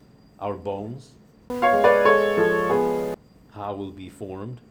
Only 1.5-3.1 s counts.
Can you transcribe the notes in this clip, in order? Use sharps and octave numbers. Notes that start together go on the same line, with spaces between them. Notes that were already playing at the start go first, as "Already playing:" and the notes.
Already playing: B3
C#5 F5
G#3
B4 D5
G#3 A4 C#5
F3 A4
B3 G#4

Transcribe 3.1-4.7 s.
how will be formed.